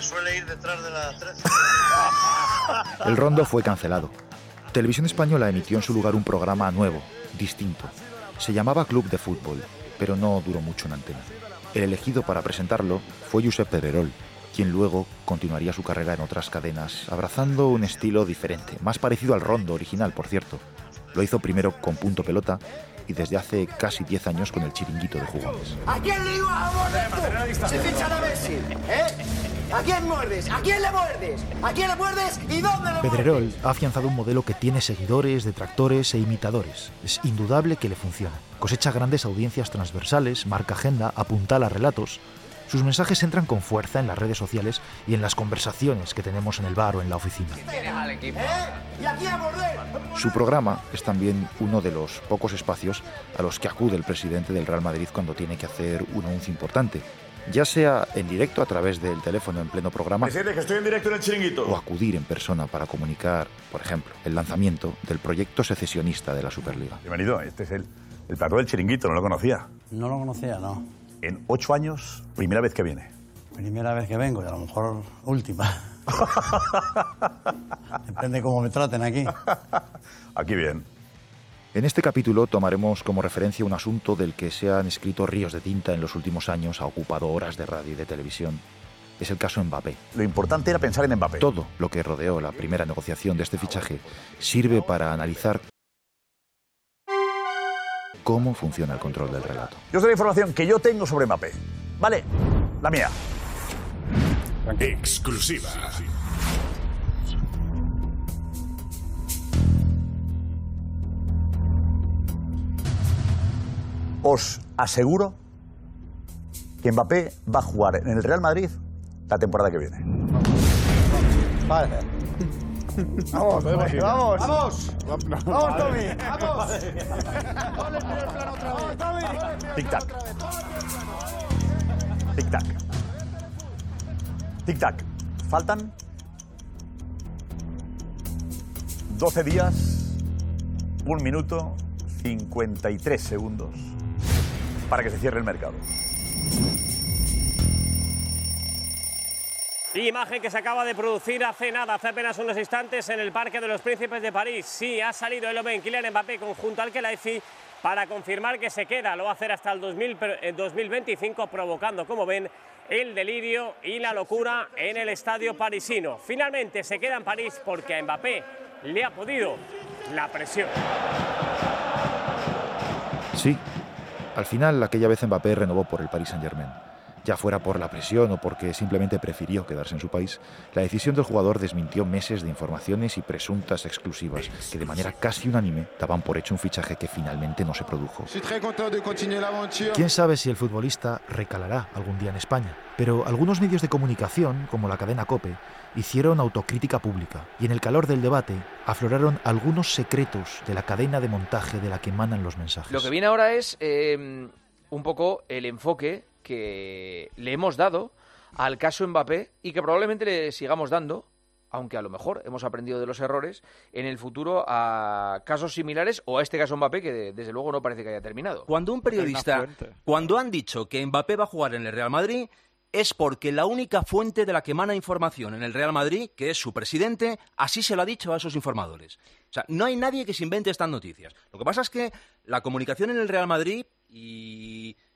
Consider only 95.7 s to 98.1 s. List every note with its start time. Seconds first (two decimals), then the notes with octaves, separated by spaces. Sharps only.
97.07 G4 C6
97.44 F#5 G6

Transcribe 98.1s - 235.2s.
cómo funciona el control del relato. Yo sé la información que yo tengo sobre Mbappé. Vale, la mía. Exclusiva. Os aseguro que Mbappé va a jugar en el Real Madrid la temporada que viene. Vale. Vamos, ir. vamos. Vamos. Vamos, Tommy. Vamos. Tic tac. Tic tac. Tic tac. Faltan 12 días un minuto 53 segundos para que se cierre el mercado. Imagen que se acaba de producir hace nada, hace apenas unos instantes en el Parque de los Príncipes de París. Sí, ha salido el Oben Kylian Mbappé conjunto al Khelaifi para confirmar que se queda. Lo va a hacer hasta el 2025, provocando, como ven, el delirio y la locura en el estadio parisino. Finalmente se queda en París porque a Mbappé le ha podido la presión. Sí, al final aquella vez Mbappé renovó por el Paris Saint-Germain ya fuera por la presión o porque simplemente prefirió quedarse en su país, la decisión del jugador desmintió meses de informaciones y presuntas exclusivas que de manera casi unánime daban por hecho un fichaje que finalmente no se produjo. ¿Quién sabe si el futbolista recalará algún día en España? Pero algunos medios de comunicación, como la cadena Cope, hicieron autocrítica pública y en el calor del debate afloraron algunos secretos de la cadena de montaje de la que emanan los mensajes. Lo que viene ahora es eh, un poco el enfoque que le hemos dado al caso Mbappé y que probablemente le sigamos dando, aunque a lo mejor hemos aprendido de los errores, en el futuro a casos similares o a este caso Mbappé que desde luego no parece que haya terminado. Cuando un periodista, cuando han dicho que Mbappé va a jugar en el Real Madrid, es porque la única fuente de la que emana información en el Real Madrid, que es su presidente, así se lo ha dicho a esos informadores. O sea, no hay nadie que se invente estas noticias. Lo que pasa es que la comunicación en el Real Madrid y